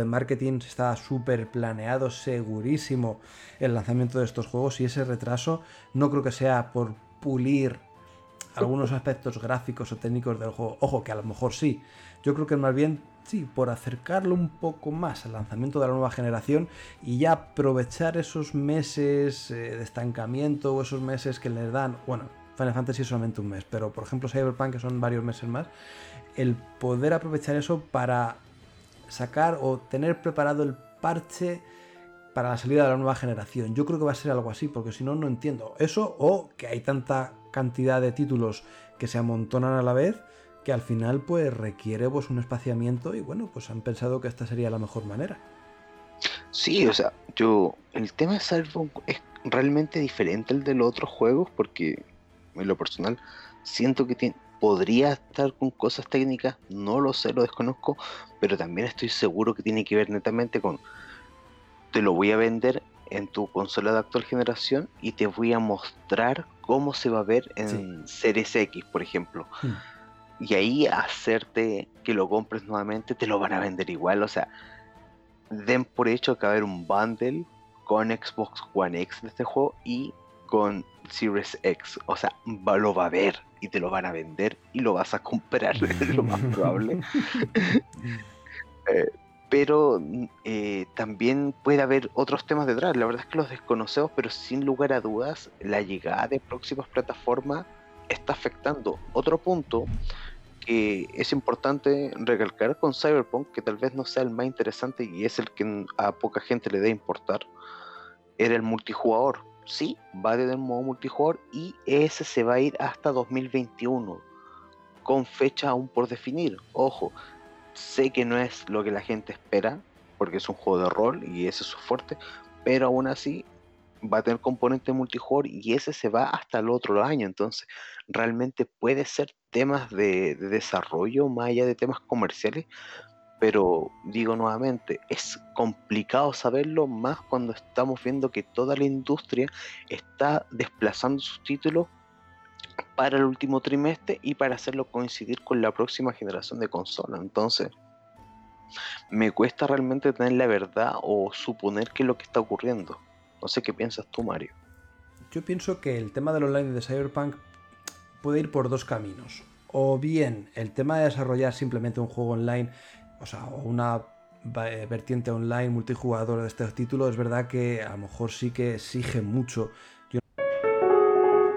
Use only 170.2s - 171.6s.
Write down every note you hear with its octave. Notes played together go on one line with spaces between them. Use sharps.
C#5
A4
F#4
G#4
F#4
G#4
F#4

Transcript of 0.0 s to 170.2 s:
de marketing, está súper planeado, segurísimo el lanzamiento de estos juegos y ese retraso no creo que sea por pulir algunos aspectos gráficos o técnicos del juego. Ojo, que a lo mejor sí. Yo creo que más bien sí, por acercarlo un poco más al lanzamiento de la nueva generación y ya aprovechar esos meses eh, de estancamiento o esos meses que les dan, bueno, Final Fantasy es solamente un mes, pero por ejemplo Cyberpunk, que son varios meses más, el poder aprovechar eso para sacar o tener preparado el parche para la salida de la nueva generación. Yo creo que va a ser algo así, porque si no, no entiendo. Eso o que hay tanta cantidad de títulos que se amontonan a la vez que al final pues requiere pues un espaciamiento y bueno, pues han pensado que esta sería la mejor manera. Sí, o sea, yo el tema de Cyberpunk es realmente diferente al de los otros juegos porque en lo personal, siento que podría estar con cosas técnicas, no lo sé, lo desconozco, pero también estoy seguro que tiene que ver netamente con, te lo voy a vender en tu consola de actual generación y te voy a mostrar cómo se va a ver en Series X, por ejemplo. Hmm. Y ahí hacerte que lo compres nuevamente, te lo van a vender igual, o sea, den por hecho que va a haber un bundle con Xbox One X de este juego y con Series X. O sea, lo va a ver y te lo van a vender y lo vas a comprar, es lo más probable. Eh, pero eh, también puede haber otros temas detrás. La verdad es que los desconocemos, pero sin lugar a dudas, la llegada de próximas plataformas está afectando. Otro punto que es importante recalcar con Cyberpunk, que tal vez no sea el más interesante y es el que a poca gente le debe importar, era el multijugador sí, va a tener modo multijugador y ese se va a ir hasta 2021, con fecha aún por definir. Ojo, sé que no es lo que la gente espera, porque es un juego de rol y ese es su fuerte, pero aún así va a tener componente multijugador y ese se va hasta el otro año. Entonces, realmente puede ser temas de, de desarrollo más allá de temas comerciales, pero digo nuevamente, es complicado saberlo más cuando estamos viendo que toda la industria está desplazando sus títulos para el último trimestre y para hacerlo coincidir con la próxima generación de consolas. Entonces, me cuesta realmente tener la verdad o suponer que es lo que está ocurriendo. No sé qué piensas tú, Mario. Yo pienso que el tema del online de Cyberpunk puede ir por dos caminos. O bien el tema de desarrollar simplemente un juego online o sea, una eh, vertiente online multijugador de este título, es verdad que a lo mejor sí que exige mucho. Yo